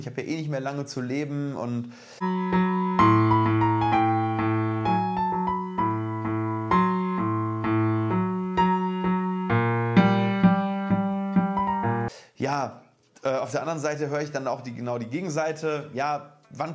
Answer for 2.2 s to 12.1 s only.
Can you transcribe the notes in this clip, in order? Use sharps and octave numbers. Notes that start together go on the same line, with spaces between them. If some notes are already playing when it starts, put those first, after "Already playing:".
Already playing: F#3 B5
F#3
A2 C6
B5
A2
A#5
G#5
A2 G5
A2
F#3 G#5
A5
F#3
B5
A2 B5
A2
F#3 C6
A2
A2
F#3
F#3 A#5
F#3
A#2
G3
G3
G3
G3
B5
A#5
A#2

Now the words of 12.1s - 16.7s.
ja, äh, auf der anderen Seite höre ich dann auch die, genau die Gegenseite, ja, wann